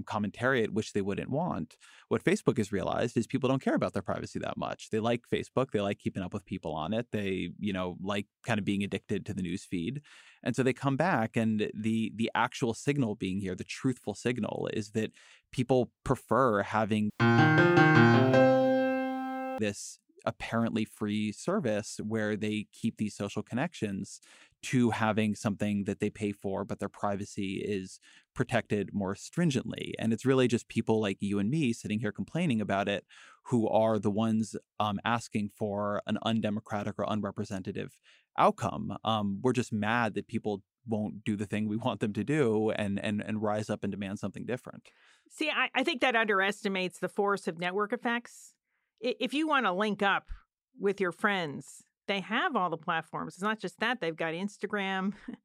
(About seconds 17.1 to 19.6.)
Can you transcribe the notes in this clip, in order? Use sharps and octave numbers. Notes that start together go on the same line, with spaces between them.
A#2
D#3
F3
D#3
A#2
C3
C4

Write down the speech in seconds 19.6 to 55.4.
this apparently free service where they keep these social connections to having something that they pay for, but their privacy is protected more stringently. And it's really just people like you and me sitting here complaining about it who are the ones um, asking for an undemocratic or unrepresentative outcome. Um, we're just mad that people won't do the thing we want them to do and and and rise up and demand something different. See, I, I think that underestimates the force of network effects. If you want to link up with your friends, they have all the platforms. It's not just that, they've got Instagram,